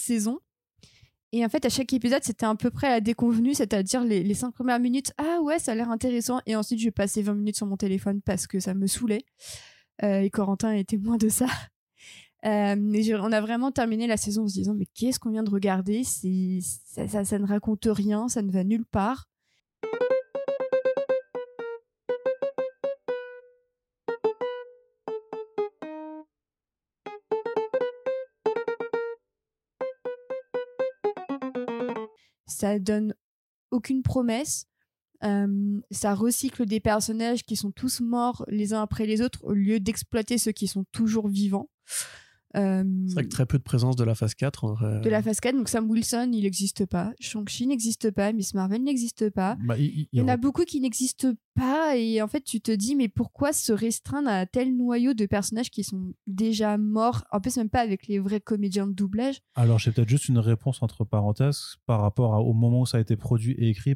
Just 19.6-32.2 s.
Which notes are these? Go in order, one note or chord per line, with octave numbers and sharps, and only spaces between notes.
A4
A#4
B4
C5
C#5
C#5
C5
C5
C5
C#5
C5
B4
A#4
B4
C5
C#5
C5
C#5
B4
A#4
A4
B4
A4
A4
G#4
D#4
G#4
A4
A#4
A4
C5
B4
C5
A4
A#4
A#4
A#4
A#4
C5
B4
C5
B4
C5
G#4
F#4
C#4
C4
B3
A#3
B3
A#3
A3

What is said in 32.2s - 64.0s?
ça donne aucune promesse. Euh, ça recycle des personnages qui sont tous morts les uns après les autres au lieu d'exploiter ceux qui sont toujours vivants. Euh, C'est vrai que très peu de présence de la phase 4. en vrai. de la phase 4, donc Sam Wilson, il n'existe pas. Shang-Chi n'existe pas. Miss Marvel n'existe pas. Bah, il, il- Il y en a beaucoup qui n'existent pas et en fait tu te dis mais pourquoi se restreindre à tel noyau de personnages qui sont déjà morts? En plus même pas avec les vrais comédiens de doublage Alors, j'ai peut-être juste une réponse entre parenthèses par rapport à- au moment où ça a été produit et écrit.